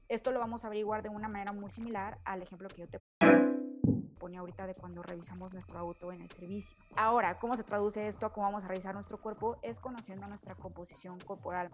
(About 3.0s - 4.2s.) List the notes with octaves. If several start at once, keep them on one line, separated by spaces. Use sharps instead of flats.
C4 D4 E4 B4 E5 G#5